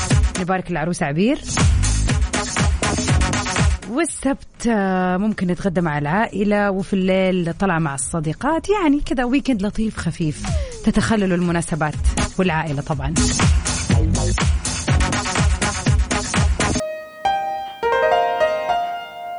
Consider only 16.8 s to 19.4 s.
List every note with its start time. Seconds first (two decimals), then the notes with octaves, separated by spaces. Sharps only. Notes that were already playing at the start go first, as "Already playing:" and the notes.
Already playing: D#5
17.25 G5
17.83 A#4
17.92 C5
18.02 D#5
18.12 F5
18.40 D#5
18.69 F5